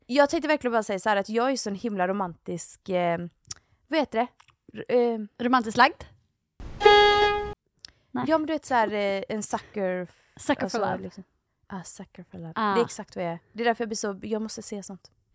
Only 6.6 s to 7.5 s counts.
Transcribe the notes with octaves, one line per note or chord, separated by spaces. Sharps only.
G#4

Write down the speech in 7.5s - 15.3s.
Nej. ja men du vet såhär eh, en sucker... Sucker alltså, for love. Liksom. Ah, sucker for love. Ah. Det är exakt vad jag är. Det är därför jag blir så, jag måste se sånt.